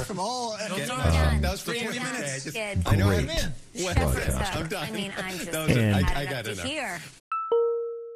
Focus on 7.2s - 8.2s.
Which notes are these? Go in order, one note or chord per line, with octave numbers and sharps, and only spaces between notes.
E6
A#4